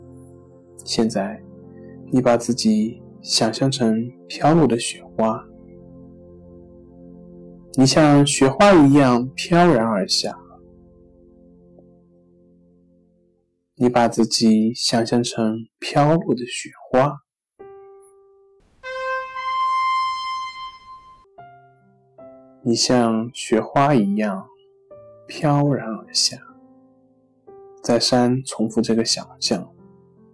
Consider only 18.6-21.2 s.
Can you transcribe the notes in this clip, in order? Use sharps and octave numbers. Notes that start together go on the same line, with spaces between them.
C5
C6